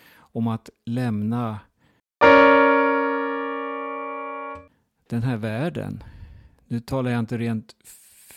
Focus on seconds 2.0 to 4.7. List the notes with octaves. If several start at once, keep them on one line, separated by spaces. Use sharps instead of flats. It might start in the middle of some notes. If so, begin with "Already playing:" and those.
C#4 A#4 D5